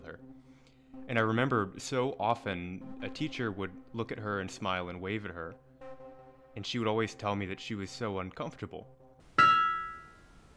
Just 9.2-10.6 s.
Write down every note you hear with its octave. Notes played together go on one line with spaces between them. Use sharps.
E6 F6 G#6 B6